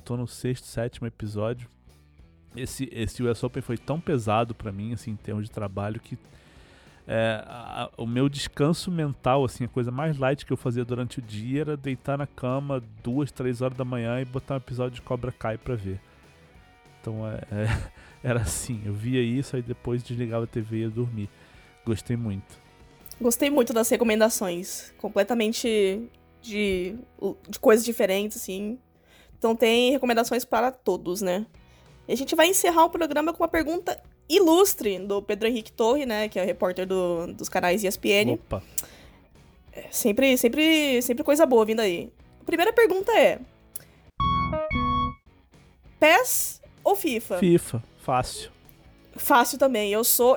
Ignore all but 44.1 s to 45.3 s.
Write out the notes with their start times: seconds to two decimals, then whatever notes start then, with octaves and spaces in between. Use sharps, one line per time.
44.20 B1 E2 C#6
44.53 D#4
44.71 E1 C#2 B3 C#6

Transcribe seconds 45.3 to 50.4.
PES ou FIFA? FIFA, fácil. Fácil também. Eu sou,